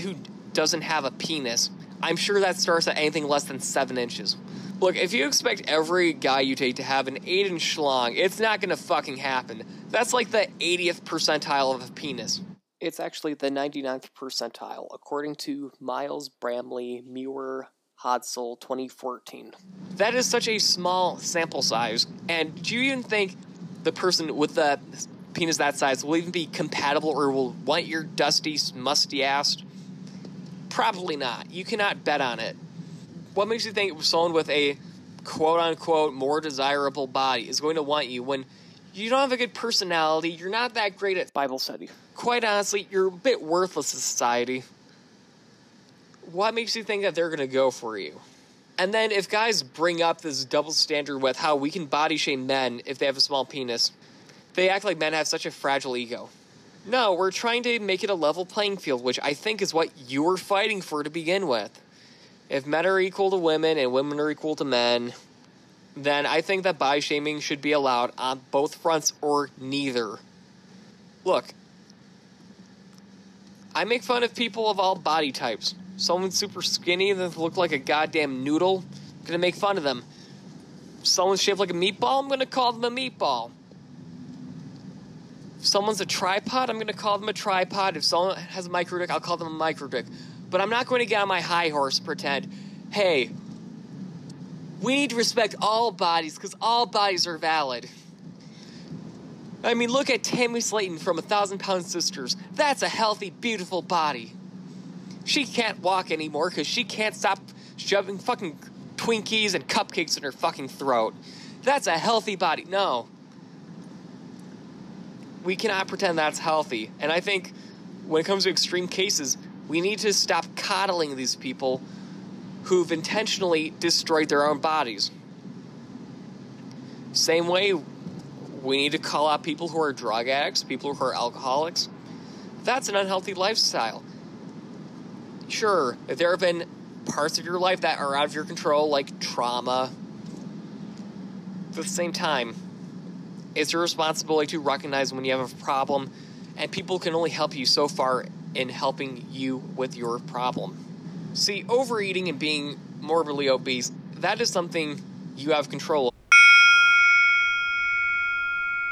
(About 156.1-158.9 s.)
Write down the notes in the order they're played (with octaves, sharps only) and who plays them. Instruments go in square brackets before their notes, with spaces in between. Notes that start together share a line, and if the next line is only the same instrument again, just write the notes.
[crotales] F6 C#7 D#7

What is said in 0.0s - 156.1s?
who doesn't have a penis, I'm sure that starts at anything less than 7 inches. Look, if you expect every guy you take to have an 8 inch schlong, it's not gonna fucking happen. That's like the 80th percentile of a penis. It's actually the 99th percentile, according to Miles Bramley Muir Hodsoll 2014. That is such a small sample size, and do you even think the person with the penis that size will even be compatible or will want your dusty, musty ass? Probably not. You cannot bet on it. What makes you think someone with a quote unquote more desirable body is going to want you when you don't have a good personality, you're not that great at Bible study. Quite honestly, you're a bit worthless to society. What makes you think that they're going to go for you? And then if guys bring up this double standard with how we can body shame men if they have a small penis, they act like men have such a fragile ego. No, we're trying to make it a level playing field, which I think is what you were fighting for to begin with. If men are equal to women and women are equal to men, then I think that body shaming should be allowed on both fronts or neither. Look, I make fun of people of all body types. Someone super skinny that look like a goddamn noodle, I'm gonna make fun of them. Someone shaped like a meatball, I'm gonna call them a meatball. If someone's a tripod, I'm gonna call them a tripod. If someone has a micro dick, I'll call them a micro dick. But I'm not going to get on my high horse pretend, hey, we need to respect all bodies because all bodies are valid. I mean, look at Tammy Slaton from A Thousand Pound Sisters. That's a healthy, beautiful body. She can't walk anymore because she can't stop shoving fucking Twinkies and cupcakes in her fucking throat. That's a healthy body. No. We cannot pretend that's healthy. And I think when it comes to extreme cases, we need to stop coddling these people who've intentionally destroyed their own bodies. Same way, we need to call out people who are drug addicts, people who are alcoholics. That's an unhealthy lifestyle. Sure, there have been parts of your life that are out of your control, like trauma, at the same time, it's your responsibility to recognize when you have a problem, and people can only help you so far in helping you with your problem. See, overeating and being morbidly obese, that is something you have control